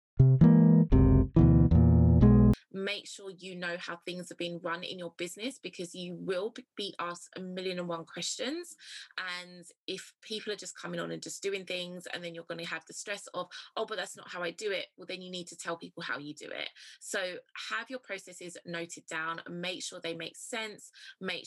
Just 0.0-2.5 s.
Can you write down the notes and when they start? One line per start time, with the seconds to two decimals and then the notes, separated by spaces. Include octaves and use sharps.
0.20 C3
0.41 E3 G#3 A#3
0.92 F#1 C#2 C3
1.36 D2 B2 E3
1.71 E2 A#2
2.21 B1 B2 G#3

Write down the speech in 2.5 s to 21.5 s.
make sure you know how things are being run in your business because you will be asked a million and one questions. And if people are just coming on and just doing things, and then you're going to have the stress of, oh, but that's not how I do it, well, then you need to tell people how you do it. So have your processes noted down, make sure they make sense, make